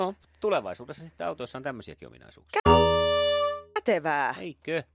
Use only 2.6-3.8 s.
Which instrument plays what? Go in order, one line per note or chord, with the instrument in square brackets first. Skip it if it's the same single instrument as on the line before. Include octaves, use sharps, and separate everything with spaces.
[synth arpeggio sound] E2 [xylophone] G#4 A#5 F7 [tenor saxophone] D5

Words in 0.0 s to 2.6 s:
No, tulevaisuudessa sitten autoissa on tämmöisiäkin ominaisuuksia.